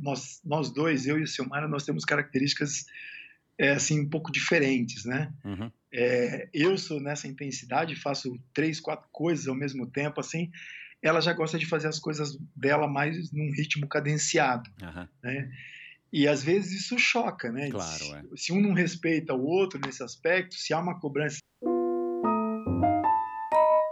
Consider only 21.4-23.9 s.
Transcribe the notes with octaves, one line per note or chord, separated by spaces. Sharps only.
B3 F4
A3 A#5 D#6
G1 F2
D#4 D#5 F5
A5 B5
D#5 A#5 B5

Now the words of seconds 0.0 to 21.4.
nós, nós dois, eu e o Silmara, nós temos características é, assim, um pouco diferentes, né? Uhum. É, eu sou nessa intensidade, faço três, quatro coisas ao mesmo tempo, assim. Ela já gosta de fazer as coisas dela mais num ritmo cadenciado, uhum. né? E às vezes isso choca, né? Claro, é. Se um não respeita o outro nesse aspecto, se há uma cobrança